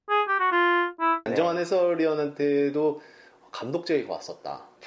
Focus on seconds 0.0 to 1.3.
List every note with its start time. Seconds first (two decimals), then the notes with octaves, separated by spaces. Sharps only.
0.09 G#4
0.28 G4
0.39 F#4
0.52 F4
1.00 E4